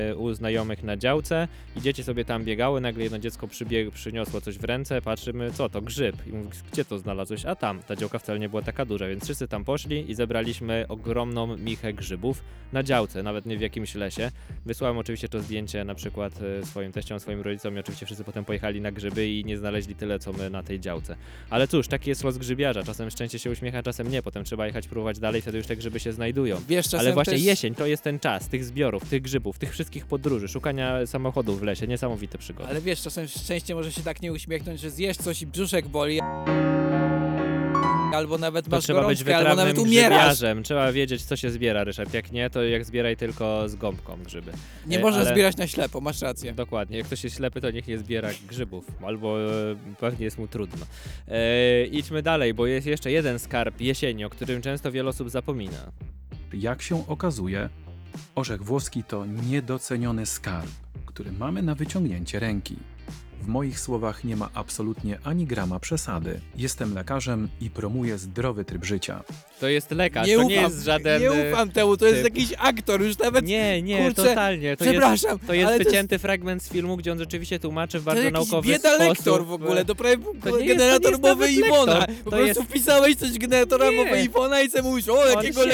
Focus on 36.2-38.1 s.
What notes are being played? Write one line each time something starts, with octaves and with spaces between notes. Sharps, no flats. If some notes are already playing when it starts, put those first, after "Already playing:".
Already playing: D#2 A#5
D#3 F#3 C#4
D#2
D#3 F#3 C#4
C#6
E2 B5